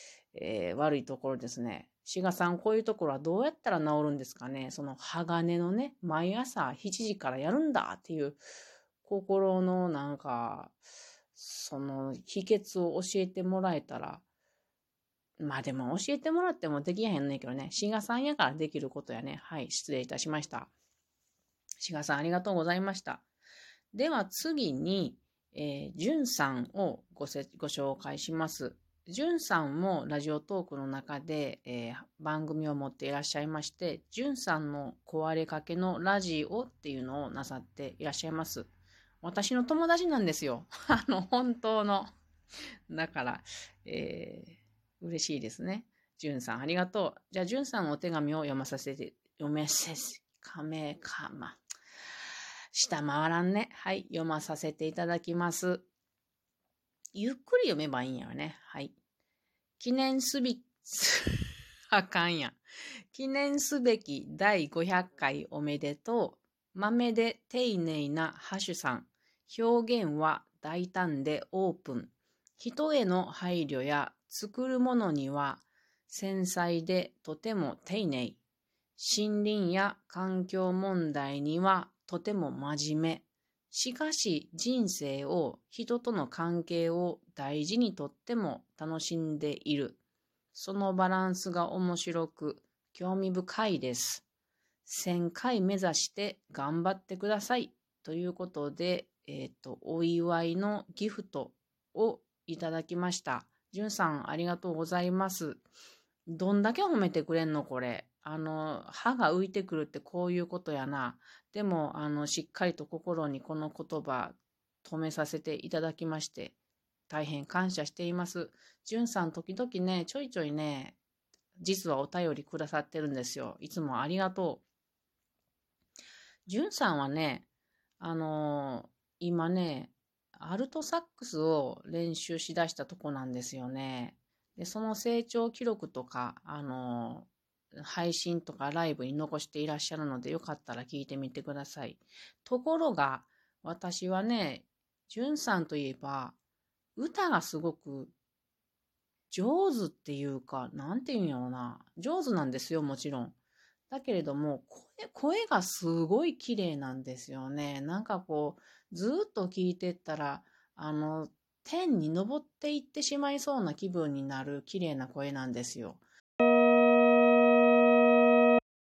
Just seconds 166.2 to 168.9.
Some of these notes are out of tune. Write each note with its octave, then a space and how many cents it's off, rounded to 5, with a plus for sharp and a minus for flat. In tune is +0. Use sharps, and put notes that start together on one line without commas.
A#3 +45 D#5 +35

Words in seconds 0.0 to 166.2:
えー、悪いところですね。志賀さん、こういうところはどうやったら治るんですかね？その鋼のね、毎朝7時からやるんだっていう 心のなんか、その秘訣を教えてもらえたら、まあでも教えてもらってもできへんねんけどね。志賀さんやからできることやね。はい、失礼いたしました。志賀さんありがとうございました。では次に、えー、じゅんさんをごせご紹介します。じゅんさんもラジオトークの中で、えー、番組を持っていらっしゃいまして、じゅんさんの壊れかけのラジオっていうのをなさっていらっしゃいます。私の友達なんですよ。あの、本当の。だから、えー、嬉しいですね。じゅんさん、ありがとう。じゃあ、じゅんさんのお手紙を読まさせて、読めせ、かめかま。下回らんね。はい、読まさせていただきます。ゆっくり読めばいいんやよね。はい。記念すべき、あかんや。記念すべき第500回おめでとう。豆で丁寧なハシュさん。表現は大胆でオープン。人への配慮や作るものには繊細でとても丁寧。森林や環境問題にはとても真面目。しかし人生を人との関係を大事にとっても楽しんでいる。そのバランスが面白く興味深いです。1000回目指して頑張ってください。ということで、えっ、ー、と、お祝いのギフトをいただきました。じゅんさん、ありがとうございます。どんだけ褒めてくれんのこれ。あの、歯が浮いてくるってこういうことやな。でも、あの、しっかりと心にこの言葉止めさせていただきまして、大変感謝しています。じゅんさん、時々ね、ちょいちょいね、実はお便りくださってるんですよ。いつもありがとう。じゅんさんはね、あの今ね、アルトサックスを練習しだしたとこなんですよね。で、その成長記録とか、あの配信とかライブに残していらっしゃるので、よかったら聞いてみてください。ところが、私はね、じゅんさんといえば、歌がすごく上手っていうか、なんて言うんやろな。上手なんですよ、もちろん。だけれども、声、声がすごい綺麗なんですよね。なんかこう、ずっと聞いてったら、あの、天に登っていってしまいそうな気分になる綺麗な声なんですよ。